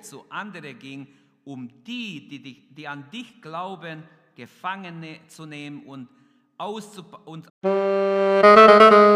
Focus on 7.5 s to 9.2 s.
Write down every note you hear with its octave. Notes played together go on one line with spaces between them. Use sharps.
G3
G#3
A3
G#3
A3
G#3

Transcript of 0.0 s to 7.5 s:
zu anderen ging, um die, die, die an dich glauben, gefangen zu nehmen und, und